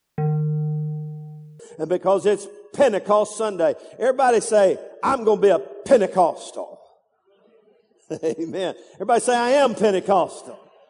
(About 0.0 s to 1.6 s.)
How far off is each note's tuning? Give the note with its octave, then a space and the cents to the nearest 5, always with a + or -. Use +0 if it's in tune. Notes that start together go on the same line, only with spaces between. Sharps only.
D#3 -35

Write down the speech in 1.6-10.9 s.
And because it's Pentecost Sunday, everybody say, I'm going to be a Pentecostal. Amen. Everybody say, I am Pentecostal.